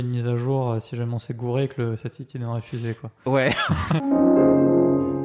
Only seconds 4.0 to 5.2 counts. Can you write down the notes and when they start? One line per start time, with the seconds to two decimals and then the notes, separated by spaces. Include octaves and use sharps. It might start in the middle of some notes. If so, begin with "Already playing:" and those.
Already playing: C#4
4.11 F#2 F3 C4 D#4
4.36 F#1 G#4 C5
4.61 F#2 F3
4.86 C#2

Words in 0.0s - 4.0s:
une mise à jour euh, si jamais on s'est gouré et que le satellite il est fusée quoi. Ouais.